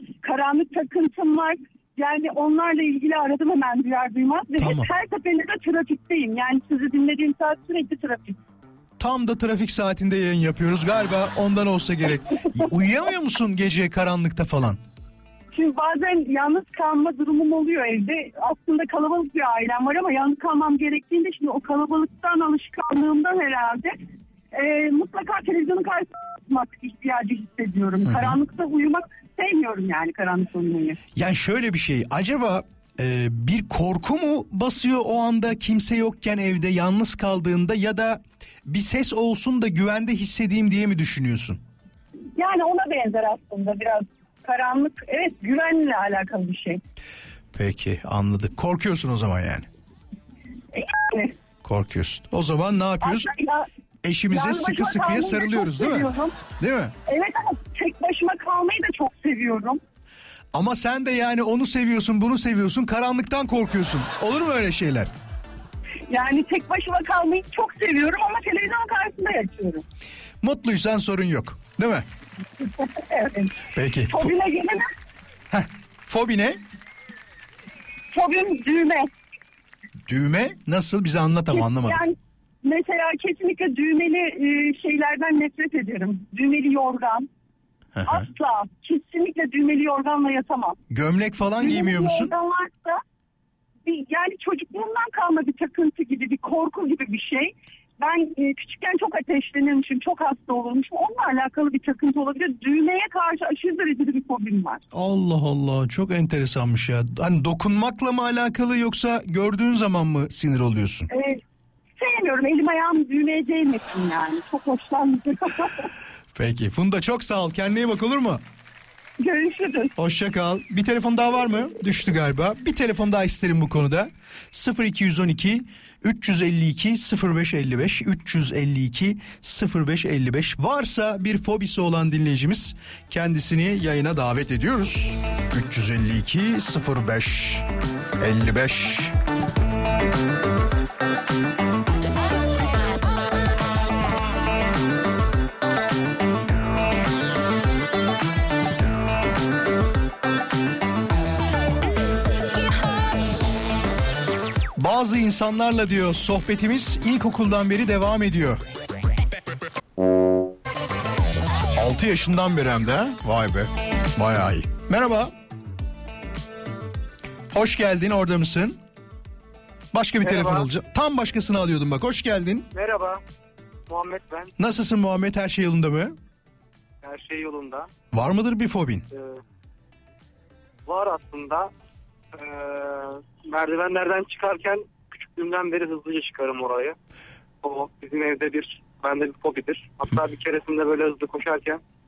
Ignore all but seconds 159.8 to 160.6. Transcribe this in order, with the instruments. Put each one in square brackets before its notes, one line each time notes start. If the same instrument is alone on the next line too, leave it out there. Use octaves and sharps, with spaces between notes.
[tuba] F#2